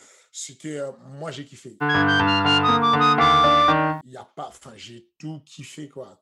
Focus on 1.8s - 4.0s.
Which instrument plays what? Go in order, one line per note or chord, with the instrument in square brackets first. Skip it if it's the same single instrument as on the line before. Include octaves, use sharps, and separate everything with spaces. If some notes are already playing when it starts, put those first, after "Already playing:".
Already playing: [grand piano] D3
[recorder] G#6
[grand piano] G2
[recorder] G6
[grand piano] G2
[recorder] F6
[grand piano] D3 [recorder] F6
[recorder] D#6
[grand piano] A#3
[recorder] D6
[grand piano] D3
[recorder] D#6
[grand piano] D#2 [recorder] D6
[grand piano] D4
D#3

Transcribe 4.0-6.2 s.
Il y a pas, enfin j'ai tout kiffé quoi.